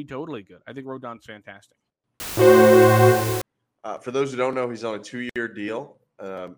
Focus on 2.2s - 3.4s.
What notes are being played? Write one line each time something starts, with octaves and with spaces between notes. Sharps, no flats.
A2 F#4 C5